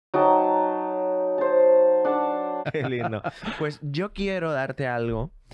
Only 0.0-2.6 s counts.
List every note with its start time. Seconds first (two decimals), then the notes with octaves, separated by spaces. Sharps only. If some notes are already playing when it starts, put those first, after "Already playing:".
0.14 F#3 D#4 G5 A5
1.38 C5 A5
2.05 D4 F#5 A5